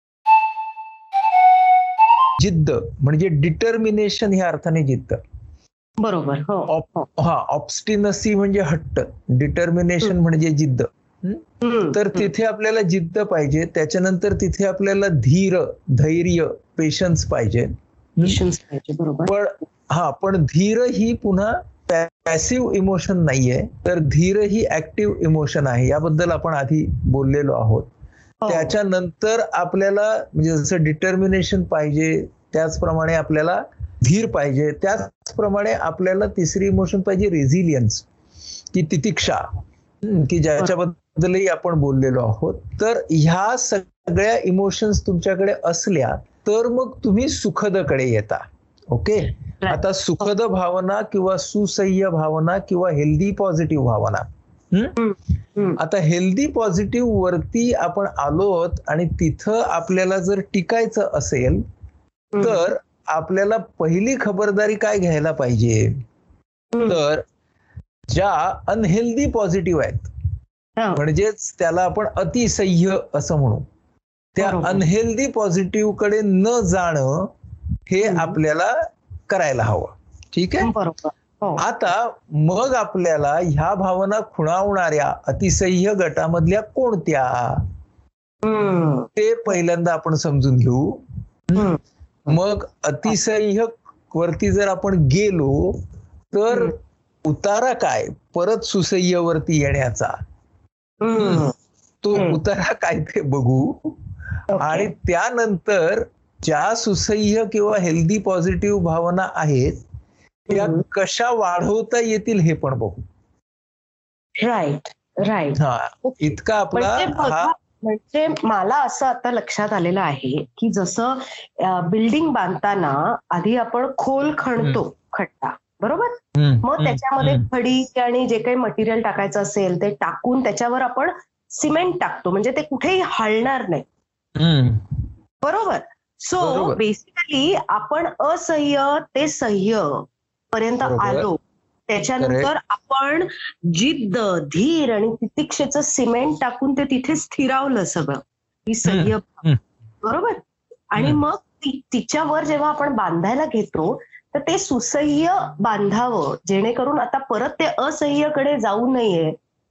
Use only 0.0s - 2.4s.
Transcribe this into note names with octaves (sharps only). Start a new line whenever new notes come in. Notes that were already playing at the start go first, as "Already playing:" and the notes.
A5
G5
A5
F#5
A5
A#5
C6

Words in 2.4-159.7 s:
जिद्द म्हणजे डिटर्मिनेशन ह्या अर्थाने जिद्द. बरोबर हो हो. हा ऑब्स्टिनसी म्हणजे हट्ट डिटर्मिनेशन म्हणजे जिद्द. तर. तिथे आपल्याला जिद्द पाहिजे त्याच्यानंतर तिथे आपल्याला धीर धैर्य पेशन्स पाहिजे. पण हा पण धीर ही पुन्हा पॅसिव्ह इमोशन नाहीये तर धीर ही ऍक्टिव्ह इमोशन आहे. याबद्दल आपण आधी बोललेलो आहोत. त्याच्यानंतर आपल्याला म्हणजे जसं डिटर्मिनेशन पाहिजे त्याचप्रमाणे आपल्याला धीर पाहिजे त्याचप्रमाणे आपल्याला तिसरी इमोशन पाहिजे रेझिलियन्स की तितिक्षा की ज्याच्याबद्दलही आपण बोललेलो आहोत तर ह्या सगळ्या इमोशन्स तुमच्याकडे असल्या तर मग तुम्ही सुखदकडे येता ओके. आता सुखद भावना किंवा सुसह्य भावना किंवा हेल्दी पॉझिटिव्ह भावना. आता हेल्दी पॉझिटिव्ह वरती आपण आलोत आणि तिथं आपल्याला जर टिकायचं असेल. तर आपल्याला पहिली खबरदारी काय घ्यायला पाहिजे. तर ज्या अनहेल्दी पॉझिटिव्ह आहेत. म्हणजेच त्याला आपण अतिसह्य असं म्हणू त्या. अनहेल्दी पॉझिटिव्हकडे न जाणं हे. आपल्याला करायला हवं ठीक आहे आता मग आपल्याला ह्या भावना खुणावणाऱ्या अतिसह्य गटामधल्या कोणत्या. ते पहिल्यांदा आपण समजून घेऊ. मग अतिसह्य वरती जर आपण गेलो तर. उतारा काय परत सुसह्यवरती येण्याचा हम्म. तो. उतारा काय ते बघू. आणि त्यानंतर ज्या सुसह्य किंवा हेल्दी पॉझिटिव्ह भावना आहेत त्या. कशा वाढवता येतील हे पण बघू. राईट राईट हा इतका आपला म्हणजे हा म्हणजे मला असं आता लक्षात आलेलं आहे की जसं बिल्डिंग बांधताना आधी आपण खोल खणतो खड्डा बरोबर? मग त्याच्यामध्ये खडी आणि जे काही मटेरियल टाकायचं असेल ते टाकून त्याच्यावर आपण सिमेंट टाकतो म्हणजे ते कुठेही हलणार नाही. बरोबर? सो. बेसिकली आपण असह्य ते सह्य पर्यंत. आलो त्याच्यानंतर आपण जिद्द धीर आणि तितिक्षेचं सिमेंट टाकून ते तिथे स्थिरावलं सगळं ही सह्य. बरोबर आणि. मग तिच्यावर जेव्हा आपण बांधायला घेतो तर ते सुसह्य बांधावं जेणेकरून आता परत ते असह्यकडे जाऊ नये